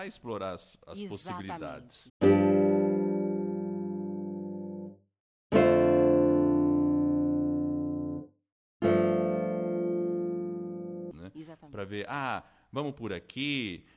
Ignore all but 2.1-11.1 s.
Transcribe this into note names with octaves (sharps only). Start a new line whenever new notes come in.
G2 F3 D4 G4
F2 D3 A3 F4 C5
G2 F3 A3 F4